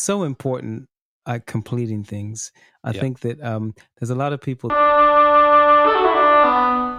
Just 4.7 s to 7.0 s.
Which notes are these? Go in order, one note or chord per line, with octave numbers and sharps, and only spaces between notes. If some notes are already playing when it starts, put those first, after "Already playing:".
Already playing: D4
A4
F#4
E4
D4
B3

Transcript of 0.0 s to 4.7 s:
so important at completing things. I yeah. think that um, there's a lot of people